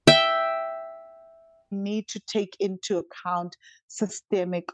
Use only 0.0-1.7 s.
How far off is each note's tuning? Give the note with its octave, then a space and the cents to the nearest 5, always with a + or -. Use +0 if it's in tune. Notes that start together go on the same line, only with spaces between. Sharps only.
E5 +0 G5 +0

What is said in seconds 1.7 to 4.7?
need to take into account systemic